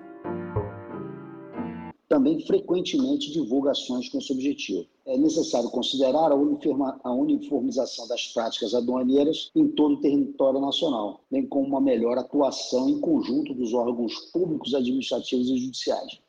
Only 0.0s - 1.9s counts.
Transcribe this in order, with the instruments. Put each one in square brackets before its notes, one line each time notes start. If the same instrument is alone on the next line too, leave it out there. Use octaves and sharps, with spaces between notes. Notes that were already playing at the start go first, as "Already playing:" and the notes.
Already playing: [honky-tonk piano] E3 G3 C#4 F4
G2 F3 A#3 F4
[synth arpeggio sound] G#2
[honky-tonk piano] C#3 E3 G3
F2 E3 A#3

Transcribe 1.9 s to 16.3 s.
também frequentemente divulga ações com esse objetivo. É necessário considerar a uniformização das práticas aduaneiras em todo o território nacional, bem como uma melhor atuação em conjunto dos órgãos públicos, administrativos e judiciais.